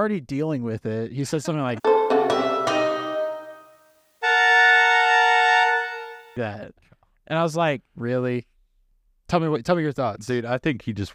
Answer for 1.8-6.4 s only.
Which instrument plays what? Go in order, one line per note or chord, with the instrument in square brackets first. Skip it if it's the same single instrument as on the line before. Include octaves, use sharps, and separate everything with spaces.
[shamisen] A4 C5
C#3 F#4 A4
[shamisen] G3 C4 [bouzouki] E5
[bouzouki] D#4 D#5 [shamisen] G4
[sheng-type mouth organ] A#4 F#5 A5 A#5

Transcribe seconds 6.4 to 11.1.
that, and I was like, "Really? Tell me what? Tell me your thoughts." dude. I think he just